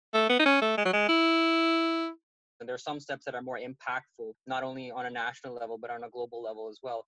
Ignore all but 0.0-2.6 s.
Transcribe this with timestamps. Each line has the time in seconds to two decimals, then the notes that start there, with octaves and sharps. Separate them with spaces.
0.14 A3
0.29 B3
0.39 D#4
0.46 C#4
0.62 A3
0.78 G#3
0.85 F#3
0.93 G#3
1.08 E4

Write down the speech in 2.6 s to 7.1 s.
And there are some steps that are more impactful, not only on a national level, but on a global level as well.